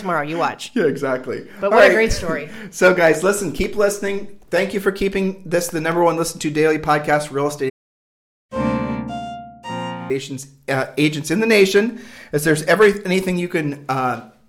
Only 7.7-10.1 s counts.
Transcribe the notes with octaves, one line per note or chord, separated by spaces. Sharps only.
D2 C3 G3 A#3 D4 C5
F5
A#2 F3 C4 A#5